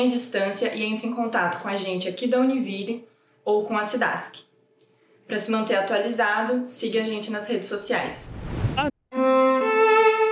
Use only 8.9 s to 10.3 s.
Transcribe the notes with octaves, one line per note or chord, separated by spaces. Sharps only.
C4
A4